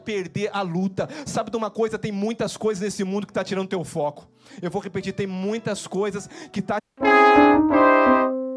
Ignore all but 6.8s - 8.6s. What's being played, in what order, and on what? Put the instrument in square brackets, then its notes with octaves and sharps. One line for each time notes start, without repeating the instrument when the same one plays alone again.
[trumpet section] C4 E4 G#4 [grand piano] C#4
[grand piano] D4
D#4
[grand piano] D4 [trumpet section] E4 G4 C5 D#5
[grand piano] C4